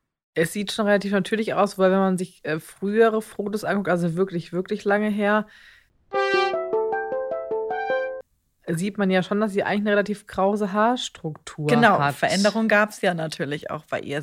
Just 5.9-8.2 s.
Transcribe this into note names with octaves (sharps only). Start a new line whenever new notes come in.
G4 C5
F#4
E5
A4
G5
C5
E5
A4
F#5 G5
C5